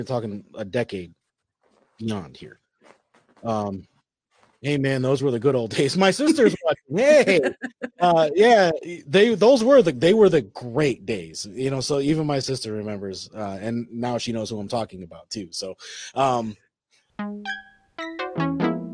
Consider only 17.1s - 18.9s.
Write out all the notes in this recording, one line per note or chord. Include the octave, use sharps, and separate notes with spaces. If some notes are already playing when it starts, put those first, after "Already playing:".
G#3
G5 G6 G#6
E4 A#6 B6
F#4 C5 D5
E2 E3 C#4
F3 G#3 A#3 B3 E4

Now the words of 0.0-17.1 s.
talking a decade beyond here. Um, hey man, those were the good old days. My sister's watching. Hey, uh, yeah, they those were the they were the great days. You know, so even my sister remembers, uh, and now she knows who I'm talking about too. So, um,